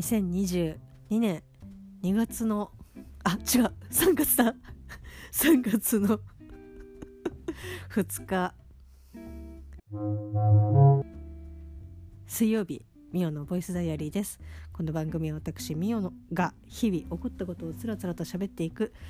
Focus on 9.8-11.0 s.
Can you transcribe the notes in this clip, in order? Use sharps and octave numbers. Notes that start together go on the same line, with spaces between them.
G#2
G#2
G#2
C#3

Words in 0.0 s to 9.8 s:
2022年 2月の あ違う。3月だ。3月の 2日。